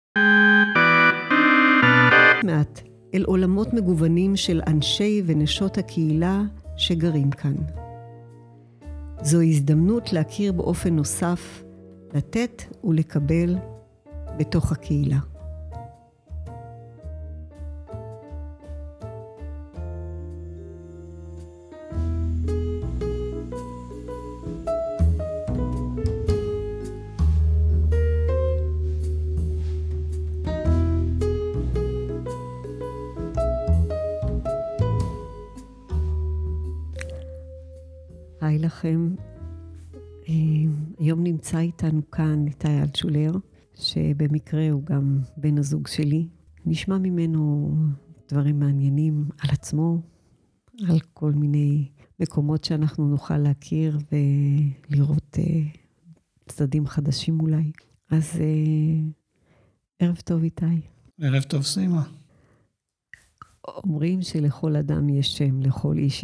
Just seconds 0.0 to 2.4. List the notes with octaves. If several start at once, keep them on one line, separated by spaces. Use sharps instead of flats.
G#3 G5
E3 B3 F#4 D5 D6
C4 D4 D#4
B2 B3 D4 A5 F6
G4 A4 C5 D5 D#5 F#5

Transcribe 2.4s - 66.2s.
מעט אל עולמות מגוונים של אנשי ונשות הקהילה שגרים כאן. זו הזדמנות להכיר באופן נוסף, לתת ולקבל בתוך הקהילה. היי לכם. אה, היום נמצא איתנו כאן איתי אלטשולר, שבמקרה הוא גם בן הזוג שלי. נשמע ממנו דברים מעניינים על עצמו, על כל מיני מקומות שאנחנו נוכל להכיר ולראות uh, צדדים חדשים אולי. אז uh, ערב טוב איתי. ערב טוב סימה. אומרים שלכל אדם יש שם, לכל איש